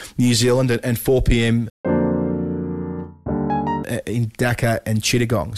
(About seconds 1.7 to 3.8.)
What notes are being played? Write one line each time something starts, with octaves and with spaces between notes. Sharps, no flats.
F2 D3 F#3 A#3 D4 C5
D#2 D3 G3
G#5
A#5